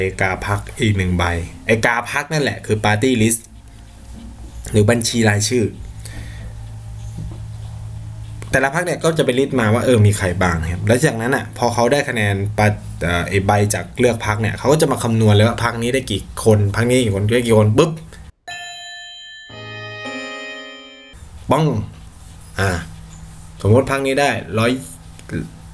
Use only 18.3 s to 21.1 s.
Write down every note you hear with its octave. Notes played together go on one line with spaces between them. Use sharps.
F5 A6 D#7 E7 G7
A1 G#4 D#5 F#7
C4 C#4 D7 G7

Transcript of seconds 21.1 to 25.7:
บ้องอ่าสมมติพักนี้ได้ร้อย